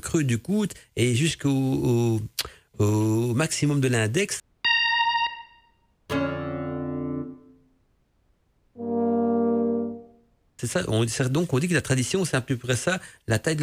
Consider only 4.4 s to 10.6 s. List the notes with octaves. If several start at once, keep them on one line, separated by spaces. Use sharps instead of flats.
A#5
F2 D3 C#4
G2 A#3